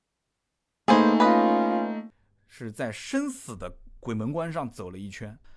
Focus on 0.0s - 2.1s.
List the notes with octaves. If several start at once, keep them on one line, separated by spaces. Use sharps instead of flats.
A3 A#3 D#4 G#4 B4 C5 F5 G#5
C#4 F4 B4 D#5